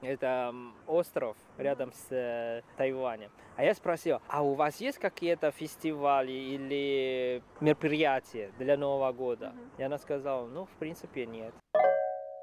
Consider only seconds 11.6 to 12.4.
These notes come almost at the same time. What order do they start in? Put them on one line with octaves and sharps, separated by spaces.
D#5 F#5 C#5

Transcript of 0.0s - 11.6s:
Это остров рядом с э, Тайванем. А я спросил, а у вас есть какие-то фестивали или мероприятия для Нового года? Uh-huh. И она сказала, ну, в принципе, нет.